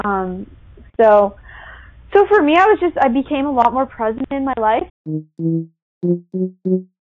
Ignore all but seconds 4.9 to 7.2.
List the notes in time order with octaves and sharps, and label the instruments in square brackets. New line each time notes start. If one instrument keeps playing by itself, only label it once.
[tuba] D#3
E3
F3
F#3
F#3